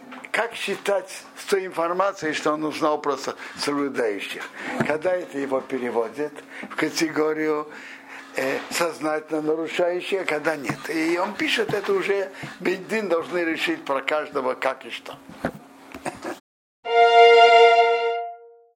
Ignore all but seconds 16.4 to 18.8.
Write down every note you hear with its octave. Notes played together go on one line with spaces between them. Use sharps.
A#4 F5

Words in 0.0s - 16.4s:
как считать с той информацией, что он узнал просто соблюдающих? Когда это его переводят в категорию э, сознательно нарушающие, а когда нет. И он пишет, это уже Бейдин должны решить про каждого как и что.